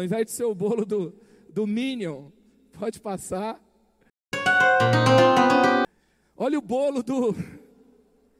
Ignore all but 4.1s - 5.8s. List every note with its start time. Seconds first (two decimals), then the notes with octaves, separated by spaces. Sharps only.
4.33 C#5
4.46 F#5
4.60 C5
4.80 A#2
4.93 D#4
5.06 C4
5.18 F4
5.36 B3
5.50 C#4
5.64 G4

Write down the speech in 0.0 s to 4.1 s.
invés de ser o bolo do, do Minion. Pode passar.